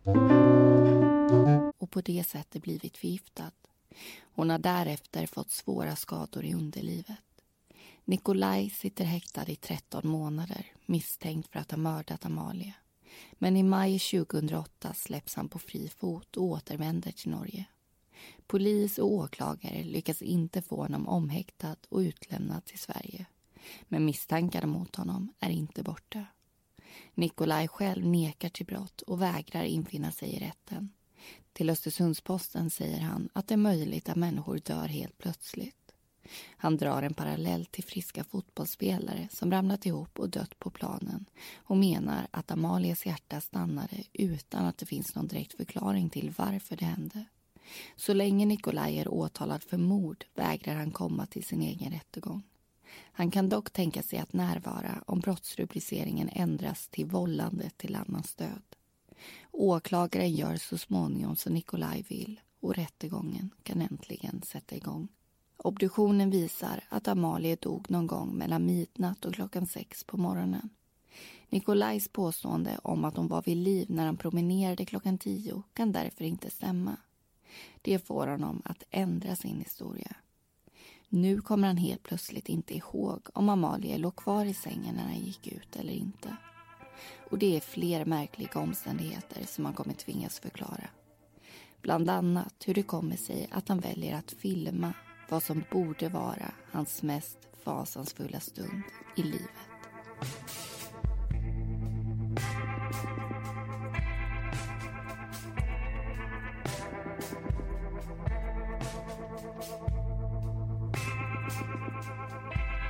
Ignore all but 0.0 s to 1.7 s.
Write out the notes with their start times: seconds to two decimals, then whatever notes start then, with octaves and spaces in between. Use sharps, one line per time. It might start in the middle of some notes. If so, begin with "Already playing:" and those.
0.07 G2
0.14 A2 C4
0.29 B2 D4
0.44 B2
1.02 D4
1.31 B2
1.46 D3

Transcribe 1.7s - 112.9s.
och på det sättet blivit förgiftad. Hon har därefter fått svåra skador i underlivet. Nikolaj sitter häktad i 13 månader misstänkt för att ha mördat Amalia. Men i maj 2008 släpps han på fri fot och återvänder till Norge. Polis och åklagare lyckas inte få honom omhäktad och utlämnad till Sverige. Men misstankarna mot honom är inte borta. Nikolaj själv nekar till brott och vägrar infinna sig i rätten. Till Östersundsposten säger han att det är möjligt att människor dör helt plötsligt. Han drar en parallell till friska fotbollsspelare som ramlat ihop och dött på planen och menar att Amalias hjärta stannade utan att det finns någon direkt förklaring till varför det hände. Så länge Nikolaj är åtalad för mord vägrar han komma till sin egen rättegång. Han kan dock tänka sig att närvara om brottsrubriceringen ändras till vållande till annans död. Åklagaren gör så småningom som Nikolaj vill och rättegången kan äntligen sätta igång. Obduktionen visar att Amalie dog någon gång mellan midnatt och klockan sex på morgonen. Nikolajs påstående om att hon var vid liv när han promenerade klockan tio kan därför inte stämma. Det får honom att ändra sin historia. Nu kommer han helt plötsligt inte ihåg om Amalie låg kvar i sängen när han gick ut eller inte. Och det är fler märkliga omständigheter som han kommer tvingas förklara. Bland annat hur det kommer sig att han väljer att filma vad som borde vara hans mest fasansfulla stund i livet.